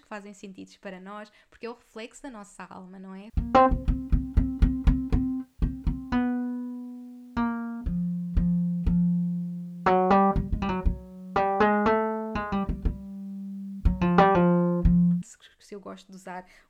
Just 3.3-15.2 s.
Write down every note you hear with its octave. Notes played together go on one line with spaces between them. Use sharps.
A#3
C4
C4
C4
C4
C4
C4
C4
C4
C4
C4
B3
A#3
F3
F3
F3
F#3
G3
G3
G#3
G3
F#3
F#3
G3
G#3
A3
G#3
G3
G3
G3
F#3
F3
G3
F3
F3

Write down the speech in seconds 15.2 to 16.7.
Se, se eu gosto de usar